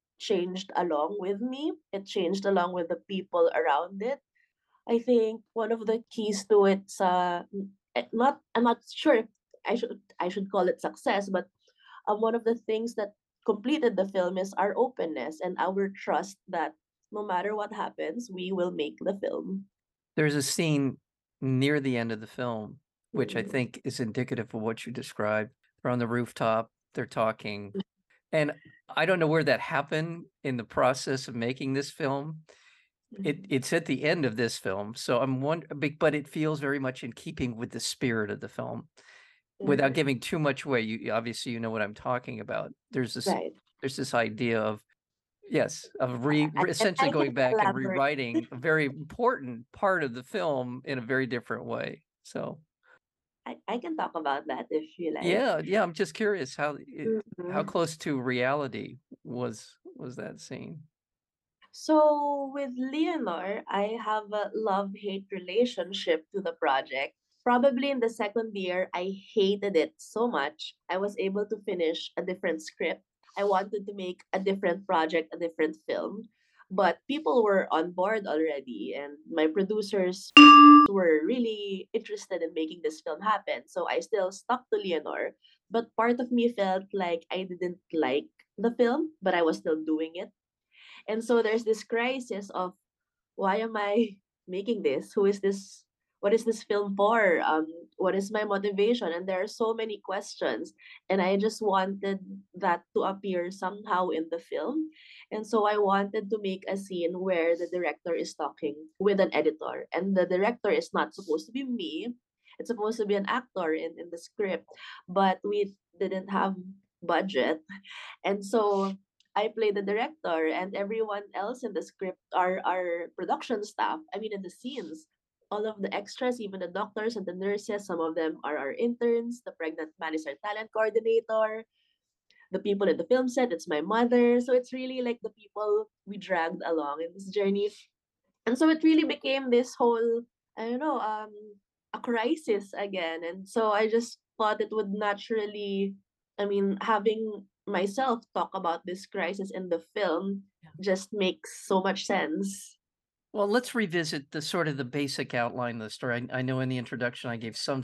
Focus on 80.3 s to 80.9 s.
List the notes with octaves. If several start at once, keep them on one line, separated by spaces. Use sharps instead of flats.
D4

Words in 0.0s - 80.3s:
changed along with me. It changed along with the people around it. I think one of the keys to it's uh, not I'm not sure I should I should call it success, but um, one of the things that completed the film is our openness and our trust that no matter what happens, we will make the film. There's a scene near the end of the film, which mm-hmm. I think is indicative of what you described. They're on the rooftop, they're talking, and I don't know where that happened in the process of making this film. It mm-hmm. it's at the end of this film, so I'm wondering, but it feels very much in keeping with the spirit of the film, without mm-hmm. giving too much away. You obviously you know what I'm talking about. There's this right. there's this idea of yes of re, essentially going back and rewriting a very important part of the film in a very different way. So I, I can talk about that if you like. Yeah, yeah. I'm just curious how it, how Mhm. close to reality was was that scene? So with Leonor, I have a love-hate relationship to the project. Probably in the second year, I hated it so much. I was able to finish a different script. I wanted to make a different project, a different film. But people were on board already, and my producers